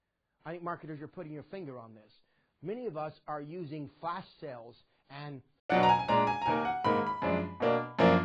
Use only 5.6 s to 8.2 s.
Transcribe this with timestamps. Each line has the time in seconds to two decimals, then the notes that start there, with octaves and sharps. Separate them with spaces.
5.70 B2 F#3 D4 F#5
5.83 A#5
5.89 G#5
5.99 G#5
6.08 A#2 G#3 D4 A#5
6.27 G#5
6.42 A#5
6.46 D#2 D#3 A#3 G#5
6.65 F#5
6.84 G#2 D#3 A#3 B5
7.07 B5
7.22 F#2 F3 G#3 D4
7.60 B2 A#3 D4
7.99 F#2 F3 A#3 D4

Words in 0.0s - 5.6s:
I think marketers, you're putting your finger on this. Many of us are using flash sales and